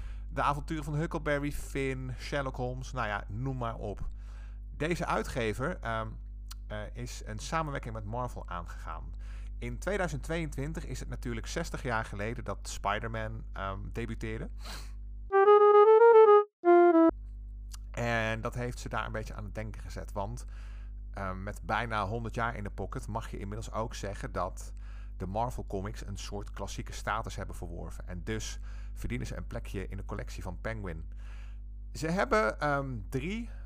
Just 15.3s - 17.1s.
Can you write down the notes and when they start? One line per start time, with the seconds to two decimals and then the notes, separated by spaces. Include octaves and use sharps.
15.33 G4
15.46 G#4
15.59 G#4
15.73 G#4
15.85 A4
16.00 A#4
16.13 A4
16.26 G#4
16.66 F4
16.92 E4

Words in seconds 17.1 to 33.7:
En dat heeft ze daar een beetje aan het denken gezet. Want um, met bijna 100 jaar in de pocket mag je inmiddels ook zeggen dat de Marvel Comics een soort klassieke status hebben verworven. En dus verdienen ze een plekje in de collectie van Penguin. Ze hebben um, drie